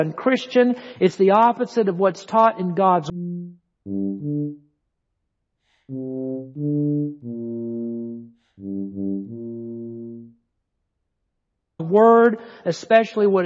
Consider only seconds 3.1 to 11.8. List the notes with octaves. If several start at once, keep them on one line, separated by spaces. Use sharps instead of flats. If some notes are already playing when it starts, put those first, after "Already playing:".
Already playing: F3
G2
D3
C3
D3
A#2
G2
G2
A#2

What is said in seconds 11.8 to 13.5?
Word, especially what